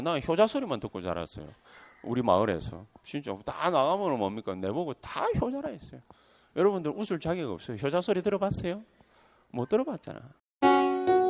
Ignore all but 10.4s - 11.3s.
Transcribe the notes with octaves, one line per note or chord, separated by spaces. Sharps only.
C#4 F#4
F#4